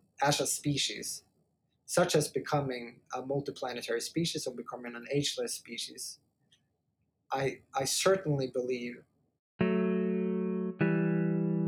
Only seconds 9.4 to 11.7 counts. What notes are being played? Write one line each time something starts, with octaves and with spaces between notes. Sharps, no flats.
F#3 A3
E3 G3